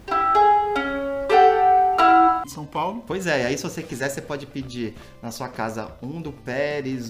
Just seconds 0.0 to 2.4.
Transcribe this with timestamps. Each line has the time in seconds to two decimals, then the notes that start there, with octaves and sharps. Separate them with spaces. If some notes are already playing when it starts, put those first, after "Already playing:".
0.08 E4 G4
0.35 G#4
0.76 C#4
1.30 G4 A4 F#5 G5
1.98 E4 F#5 F6